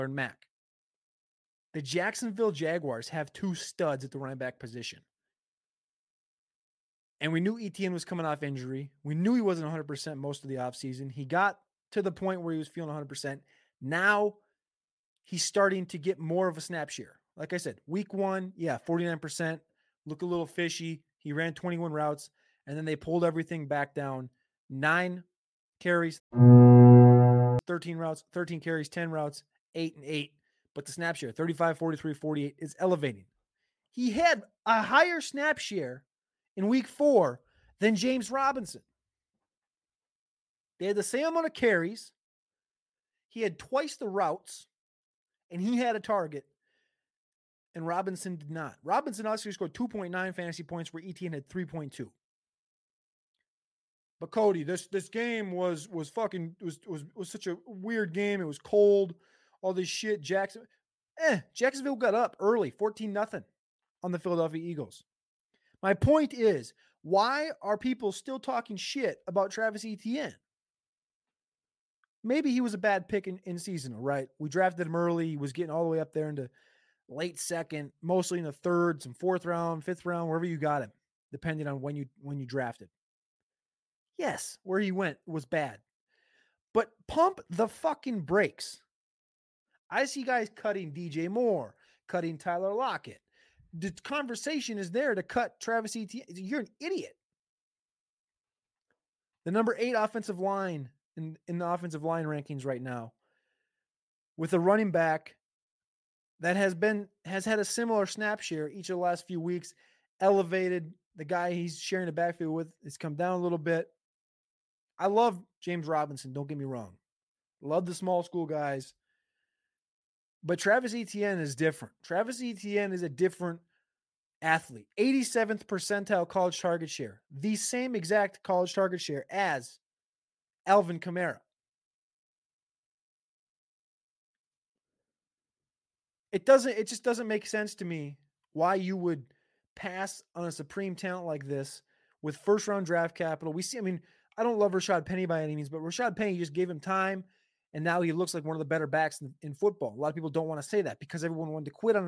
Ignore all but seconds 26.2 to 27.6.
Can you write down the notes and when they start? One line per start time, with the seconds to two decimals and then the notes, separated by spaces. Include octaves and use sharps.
26.36 B2